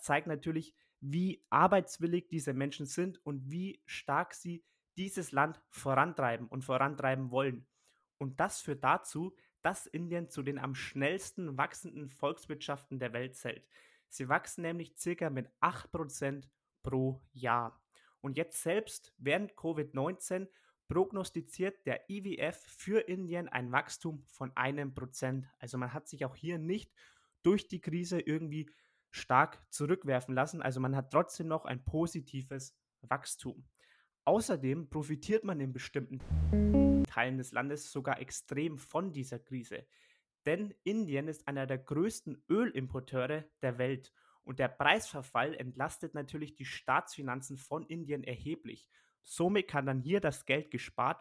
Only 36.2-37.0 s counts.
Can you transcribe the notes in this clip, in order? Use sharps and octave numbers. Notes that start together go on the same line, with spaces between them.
D#2
G#3
C#4